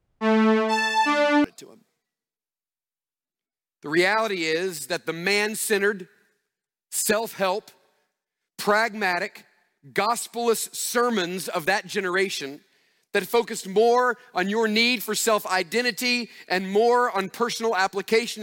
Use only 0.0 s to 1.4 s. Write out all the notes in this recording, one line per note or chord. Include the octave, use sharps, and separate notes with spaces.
A3
A5
D4